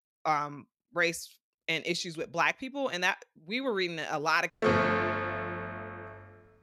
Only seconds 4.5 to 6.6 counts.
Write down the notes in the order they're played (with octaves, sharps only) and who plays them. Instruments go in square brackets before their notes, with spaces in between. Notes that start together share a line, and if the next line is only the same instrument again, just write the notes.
[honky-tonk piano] G1 F3 A3